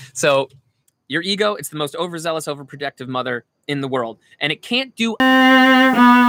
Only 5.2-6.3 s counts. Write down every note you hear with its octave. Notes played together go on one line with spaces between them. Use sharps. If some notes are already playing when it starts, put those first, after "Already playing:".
Already playing: C4
B3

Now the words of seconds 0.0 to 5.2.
so your ego, it's the most overzealous, overprotective mother in the world, and it can't do